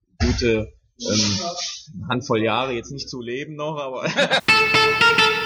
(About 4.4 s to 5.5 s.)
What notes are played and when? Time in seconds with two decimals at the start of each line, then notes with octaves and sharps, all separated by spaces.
4.49 A4
4.75 A4
5.02 A#4
5.19 A4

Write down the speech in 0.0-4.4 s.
gute ähm, Handvoll Jahre jetzt nicht zu leben noch, aber